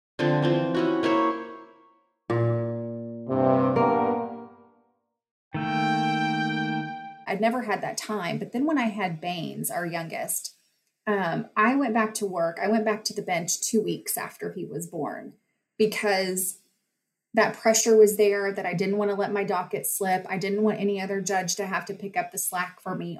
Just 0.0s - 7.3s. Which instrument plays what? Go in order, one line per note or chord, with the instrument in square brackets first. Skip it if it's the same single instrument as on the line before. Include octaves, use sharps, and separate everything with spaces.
[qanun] D3 F3 C4
E3 F3 C4
C#4 E4 F#4
A#3 E4 C5 C#5
[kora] A#2
[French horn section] G2 C3
[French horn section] G2 B3 A#4 [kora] A#3
[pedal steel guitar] D#3 A3 A#3 [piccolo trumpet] G5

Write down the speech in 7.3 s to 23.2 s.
I'd never had that time. But then when I had Baines, our youngest, um, I went back to work. I went back to the bench two weeks after he was born because that pressure was there that I didn't want to let my docket slip. I didn't want any other judge to have to pick up the slack for me,